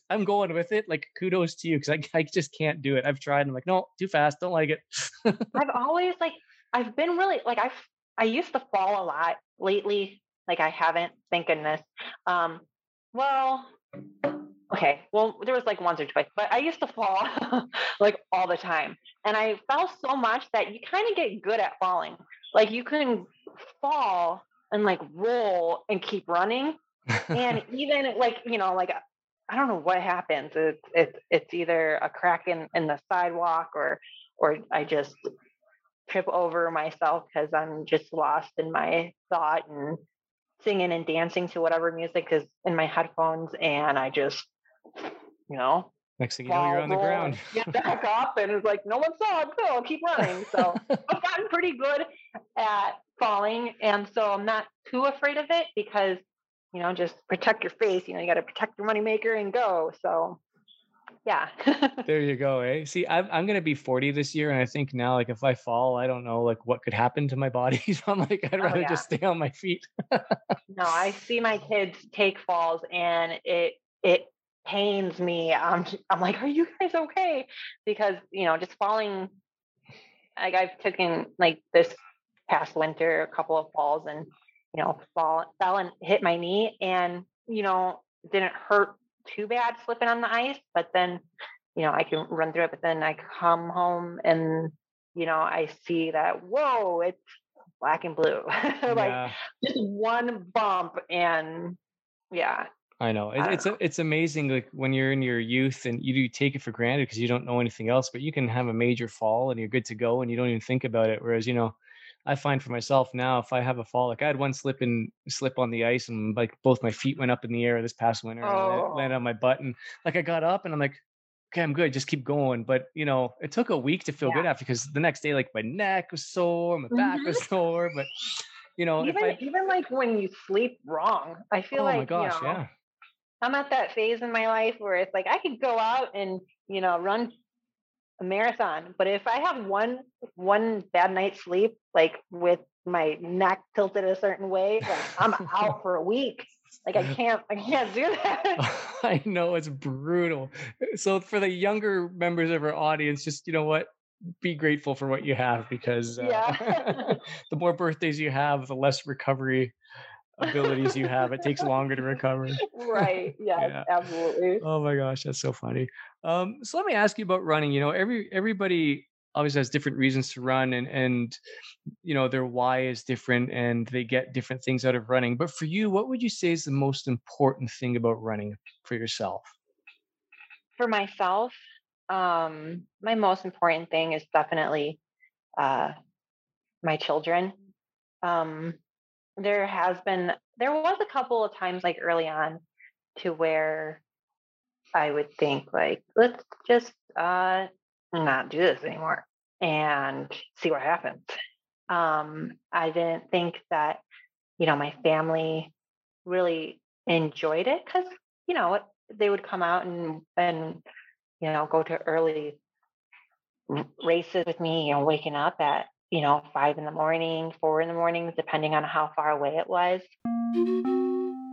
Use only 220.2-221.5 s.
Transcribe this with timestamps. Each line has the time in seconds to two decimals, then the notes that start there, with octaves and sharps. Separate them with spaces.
220.25 A#3
220.54 F4
220.65 F#4
220.85 C4 F#4